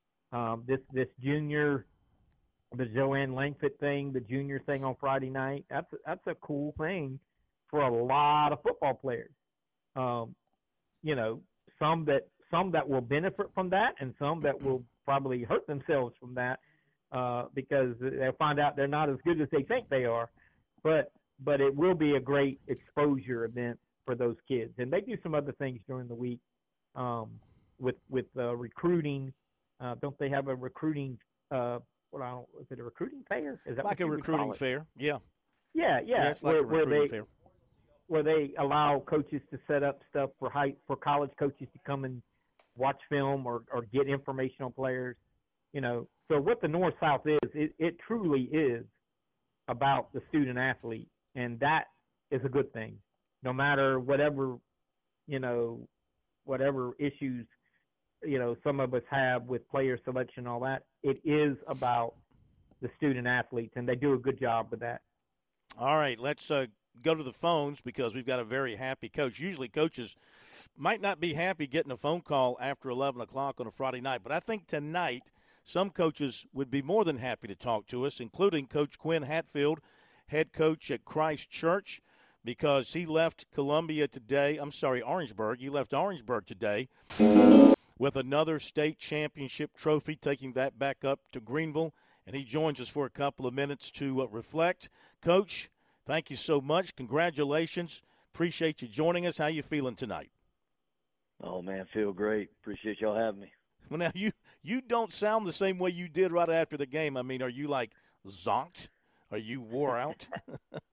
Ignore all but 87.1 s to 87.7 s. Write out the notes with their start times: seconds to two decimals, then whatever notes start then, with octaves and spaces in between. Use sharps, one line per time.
87.19 G#2 A3
87.35 G#2 B3
87.51 A2 C#4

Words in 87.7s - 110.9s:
with another state championship trophy, taking that back up to Greenville. And he joins us for a couple of minutes to uh, reflect. Coach, thank you so much. Congratulations. appreciate you joining us. How you feeling tonight? Oh man, feel great. Appreciate y'all having me. Well, now you you don't sound the same way you did right after the game. I mean, are you like zonked? Are you wore out?